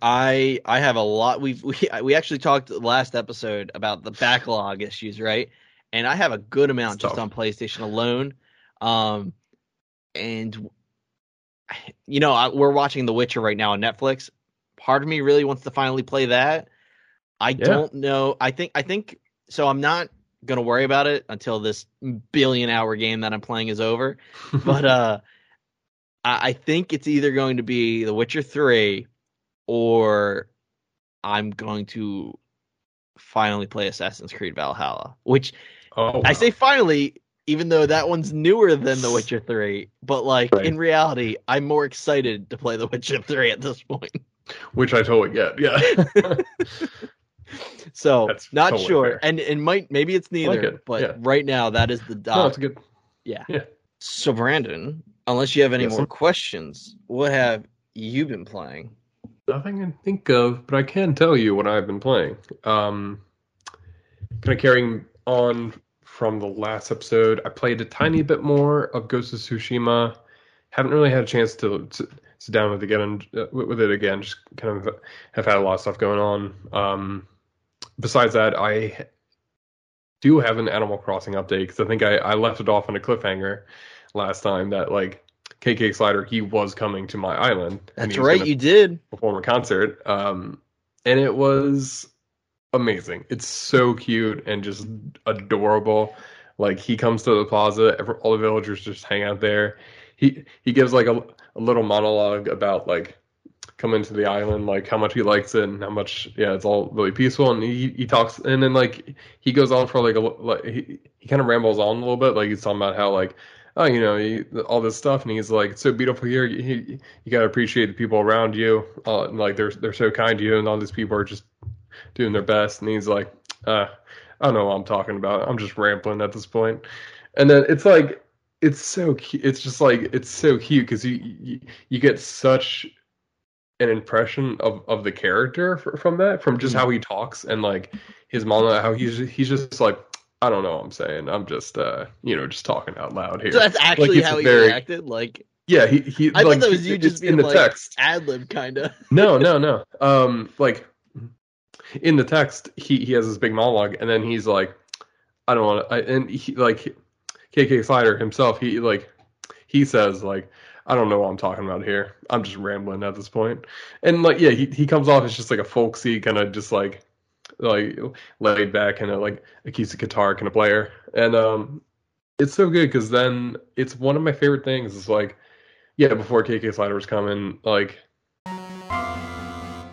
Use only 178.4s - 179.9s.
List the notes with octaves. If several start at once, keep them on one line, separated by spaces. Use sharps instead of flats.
F#3 A#5
F2 B3 E5 F5 C6 D6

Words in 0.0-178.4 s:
I I have a lot. We've we we actually talked last episode about the backlog issues, right? And I have a good amount It's just tough. on PlayStation alone. Um, and you know, I, we're watching The Witcher right now on Netflix. Part of me really wants to finally play that. I Yeah. don't know. I think I think so. I'm not gonna worry about it until this billion hour game that I'm playing is over but uh I, I think it's either going to be The Witcher 3 or I'm going to finally play Assassin's Creed Valhalla. Which oh, I say finally, even though that one's newer than The Witcher 3, but like Right. in reality, I'm more excited to play The Witcher 3 at this point. which I totally get. Yeah, So That's not totally sure. fair. And and might maybe it's neither, it, but yeah. right now that is the no, dot. it's good. Yeah. So Brandon, unless you have any Yes, more sir. questions, what have you been playing? Nothing I can think of, but I can tell you what I've been playing. Um, kind of carrying on from the last episode, I played a tiny bit more of Ghost of Tsushima. Haven't really had a chance to, to sit down with it again. Uh, with it again, just kind of have had a lot of stuff going on. Um, besides that, I do have an Animal Crossing update because I think I, I left it off on a cliffhanger last time that like KK Slider he was coming to my island. That's right, you did perform a concert, um, and it was amazing. It's so cute and just adorable. Like he comes to the plaza, all the villagers just hang out there. He he gives like a, a little monologue about like coming to the island, like how much he likes it and how much yeah, it's all really peaceful. And he he talks and then like he goes on for like a like he he kind of rambles on a little bit, like he's talking about how like oh you know he, all this stuff and he's like it's so beautiful here. You, you got to appreciate the people around you, uh, and, like they're they're so kind to you, and all these people are just doing their best. And he's like, uh, I don't know what I'm talking about. I'm just rambling at this point. And then it's like it's so cute. It's just like it's so cute because you, you you get such an impression of of the character from that, from just how he talks and like his mom, how he's he's just like I don't know what I'm saying. I'm just uh you know just talking out loud here. So that's actually like, how he very, reacted. Like yeah, he he. I like, thought that was you just being in the like, text ad lib kind of. no, no, no. Um, like in the text, he he has this big monologue, and then he's like, I don't want to, and he like KK Slider himself, he like he says like I don't know what I'm talking about here. I'm just rambling at this point. And like, yeah, he, he comes off as just like a folksy kind of just like like laid back kind of like acoustic guitar kind of player. And um, it's so good because then it's one of my favorite things. Is like, yeah, before KK Slider was coming, like